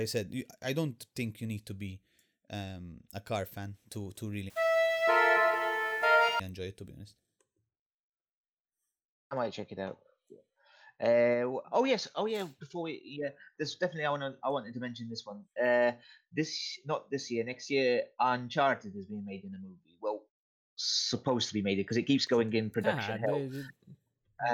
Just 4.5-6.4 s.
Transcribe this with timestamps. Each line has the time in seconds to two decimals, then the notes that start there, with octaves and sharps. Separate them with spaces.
4.56 E5
5.08 F4 A4 A#4
5.53 A4
6.02 A#4 D#5 F5
6.20 A#5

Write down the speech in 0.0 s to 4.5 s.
said, you, I don't think you need to be um, a car fan to to really